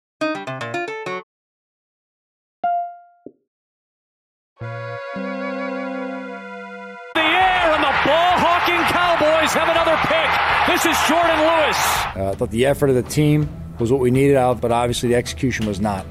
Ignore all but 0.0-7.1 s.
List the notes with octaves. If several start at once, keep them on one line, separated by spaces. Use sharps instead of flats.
D#4
G3
C3
A#2
F4
A4
F#3
F5
A#2 B4 C#5 F5
G3 C4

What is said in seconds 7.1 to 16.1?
the air, and the ball hawking Cowboys have another pick. This is Jourdan Lewis. Uh, I thought the effort of the team was what we needed out, but obviously the execution was not.